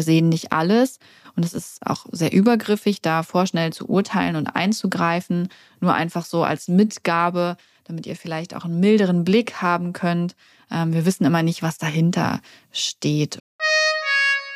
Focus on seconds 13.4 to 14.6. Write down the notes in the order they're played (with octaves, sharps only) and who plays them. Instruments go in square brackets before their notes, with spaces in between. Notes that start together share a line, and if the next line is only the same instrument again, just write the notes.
[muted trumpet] D#5
C#5